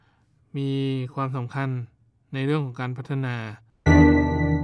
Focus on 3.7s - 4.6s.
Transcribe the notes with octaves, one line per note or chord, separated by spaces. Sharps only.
E2 C3 D#3 D4 B6